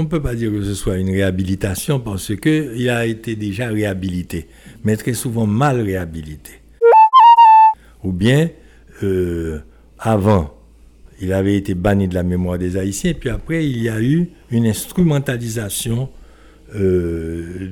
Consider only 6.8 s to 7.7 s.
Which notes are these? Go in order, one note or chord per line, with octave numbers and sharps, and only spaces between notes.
A#4
A5
C6
A5
A#5
A#5
A5